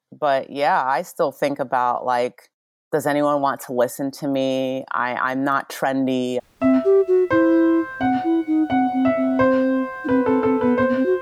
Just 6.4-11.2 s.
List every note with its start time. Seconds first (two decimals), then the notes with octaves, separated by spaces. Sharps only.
6.62 C4 E5
6.85 G4
7.08 F#4
7.30 E4 C5
8.00 C4 F#5
8.24 E4
8.47 D#4
8.70 C4 F#5
8.93 C4
9.05 E5
9.17 C4
9.39 C5
10.04 D#4
10.08 C4 B4
10.26 C4 A4
10.43 C4 A4
10.61 B3 B4
10.78 B3 C5
10.88 B3
10.96 C4
11.06 F#4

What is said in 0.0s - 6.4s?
But yeah, I still think about like, does anyone want to listen to me? I, I'm not trendy.